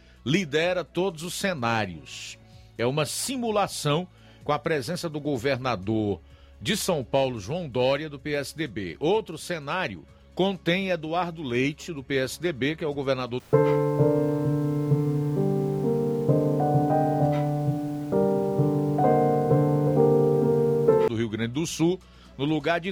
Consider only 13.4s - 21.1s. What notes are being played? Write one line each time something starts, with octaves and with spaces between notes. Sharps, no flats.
D3 A4 C5
D3 A#4 D5
D3
D3
G3
A#3
D3 C5 D#5
D5 F#5
D3
D#5 G5
D3 D5 F#5
D3
G3 A#4 D5
D3
F#5
A#3 C5 D#5
D3 A4 C5
C5
A#3 G4 A#4
A#3
F#3 A4 C5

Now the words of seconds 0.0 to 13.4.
lidera todos os cenários. É uma simulação com a presença do governador de São Paulo, João Dória, do PSDB. Outro cenário contém Eduardo Leite, do PSDB, que é o governador